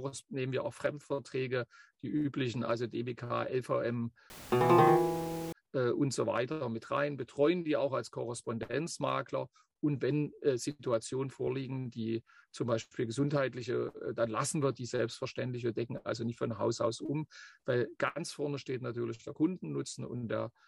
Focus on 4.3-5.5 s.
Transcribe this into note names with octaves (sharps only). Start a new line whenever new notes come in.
B2
E3
F3
D#3
E3